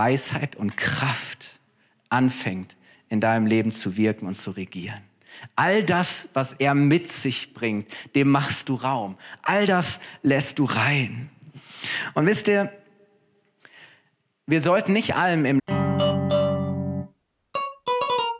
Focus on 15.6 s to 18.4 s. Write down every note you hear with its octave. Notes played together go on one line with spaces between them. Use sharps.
F#2 C#3 G3
D5
D5
C#5
B4
C#5
B4
A#4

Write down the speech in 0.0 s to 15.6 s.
Weisheit und Kraft anfängt, in deinem Leben zu wirken und zu regieren. All das, was er mit sich bringt, dem machst du Raum. All das lässt du rein. Und wisst ihr, wir sollten nicht allem im